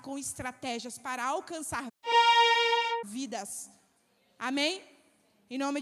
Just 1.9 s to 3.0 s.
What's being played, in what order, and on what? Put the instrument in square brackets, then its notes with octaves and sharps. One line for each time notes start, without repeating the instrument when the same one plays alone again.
[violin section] A#4